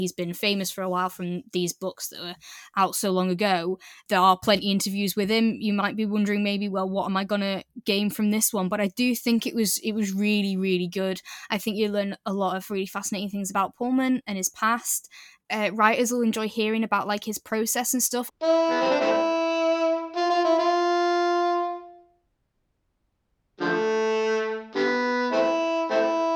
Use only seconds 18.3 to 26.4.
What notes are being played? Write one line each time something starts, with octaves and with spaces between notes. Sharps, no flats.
E4
B3
C4
D4
A3 C4 E4
F4
F4
E4
F4
D3 F3 A3
D3 G3 B3
A3 C4 E4
A3 C4 E4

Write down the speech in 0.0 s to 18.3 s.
He's been famous for a while from these books that were out so long ago. There are plenty of interviews with him. You might be wondering maybe, well, what am I gonna gain from this one? But I do think it was it was really really good. I think you learn a lot of really fascinating things about Pullman and his past. uh, writers will enjoy hearing about like his process and stuff.